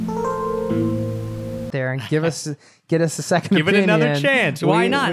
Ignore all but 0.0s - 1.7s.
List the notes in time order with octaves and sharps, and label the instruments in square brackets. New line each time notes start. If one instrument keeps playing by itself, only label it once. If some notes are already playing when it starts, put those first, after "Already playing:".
Already playing: [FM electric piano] A#2 F3 A3
A4
A#4
C5
A2 E3 A#3